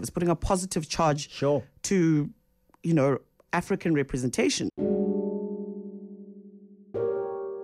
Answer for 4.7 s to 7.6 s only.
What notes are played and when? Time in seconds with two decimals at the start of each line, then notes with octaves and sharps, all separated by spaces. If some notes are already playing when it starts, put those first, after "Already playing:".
4.78 G3 G#3 D4 F#4
6.94 G4 A#4 C#5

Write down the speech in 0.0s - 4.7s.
It's putting a positive charge Sure. to, you know, African representation.